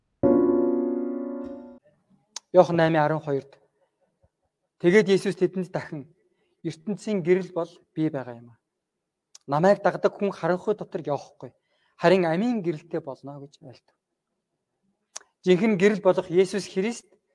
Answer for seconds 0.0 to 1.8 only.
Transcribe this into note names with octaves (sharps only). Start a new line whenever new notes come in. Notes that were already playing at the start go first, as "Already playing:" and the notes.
B3 C#4 D4 F4 F#4 C#5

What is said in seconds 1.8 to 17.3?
Йохан 8:12-д Тэгээд Есүс тэдэнд дахин ертөнцийн гэрэл бол би байгаа юм аа. Намайг дагдаг хүн харанхуй дотор явахгүй. Харин амийн гэрэлтэй болно гэж айлтав. Жинхэнэ гэрэл болох Есүс Христ